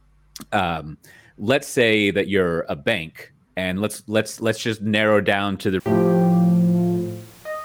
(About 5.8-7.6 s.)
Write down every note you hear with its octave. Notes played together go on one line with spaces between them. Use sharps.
A2 F3 G4
D#5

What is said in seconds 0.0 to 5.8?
um, let's say that you're a bank, and let's let's let's just narrow down to the